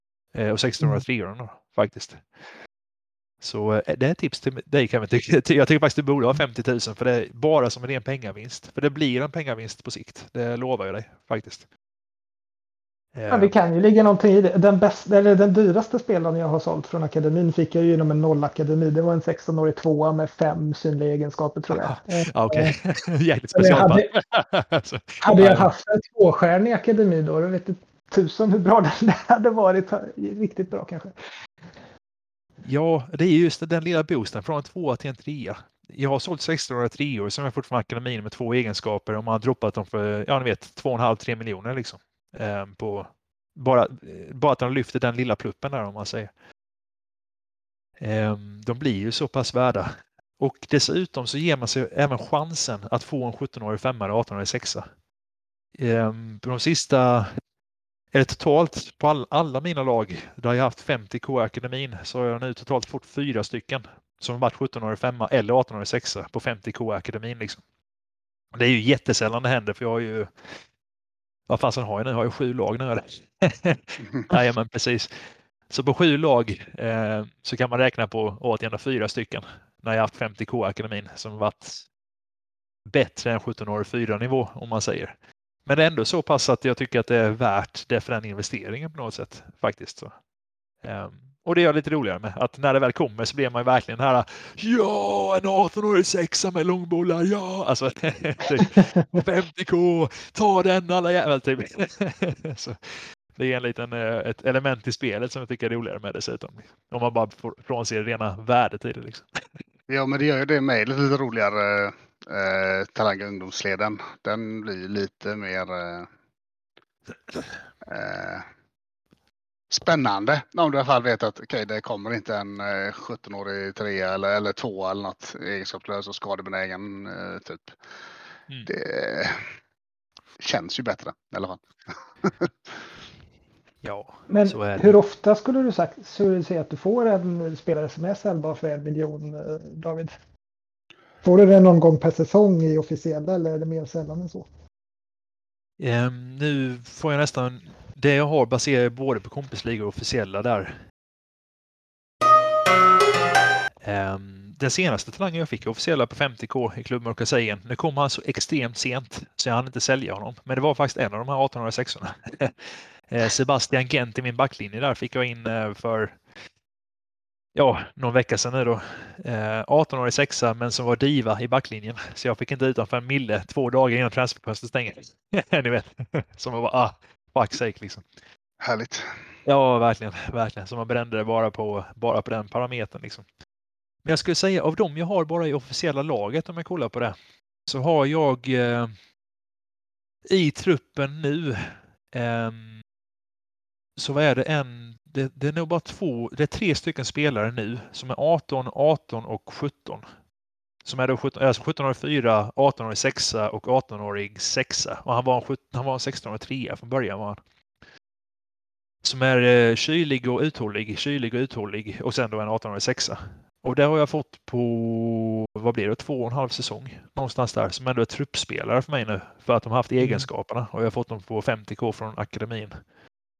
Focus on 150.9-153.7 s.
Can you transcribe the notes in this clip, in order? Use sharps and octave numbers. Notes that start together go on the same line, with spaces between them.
D#5
F#3
G#4
F3
G5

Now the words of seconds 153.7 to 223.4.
Um, den senaste talangen jag fick officiella på 50k i klubbmörka sägen. Nu kom han så extremt sent så jag hann inte sälja honom. Men det var faktiskt en av de här 1806 orna eh, Sebastian Gent i min backlinje där fick jag in eh, för ja, någon vecka sedan nu då. Eh, 18-årig sexa men som var diva i backlinjen. Så jag fick inte ut för en mille två dagar innan transferfönstret stänger. Ni vet. Som var bara, ah, fuck sake liksom. Härligt. Ja, verkligen. verkligen. Så man brände det bara på, bara på den parametern. Liksom. Men jag skulle säga av dem jag har bara i officiella laget om jag kollar på det. Så har jag eh, i truppen nu eh, så vad är det en, det, det, är nog bara två, det är tre stycken spelare nu som är 18, 18 och 17. Som är då 17, alltså 17-årig 4, 18-årig 6 och 18-årig 6. Och han var en, han var en 16-årig 3 från början var han. Som är eh, kylig och uthållig, kylig och uthållig och sen då en 18-årig 6. Och det har jag fått på, vad blir det, två och en halv säsong någonstans där som ändå är truppspelare för mig nu för att de har haft mm. egenskaperna och jag har fått dem på 50k från akademin.